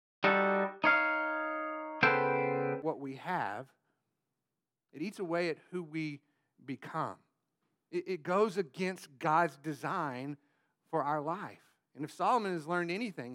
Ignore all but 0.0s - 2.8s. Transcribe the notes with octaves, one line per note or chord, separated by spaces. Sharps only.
G3 D#4 F#4 A4
D#4 C#5 F5
C#3 B3 A4 B4 C5 G5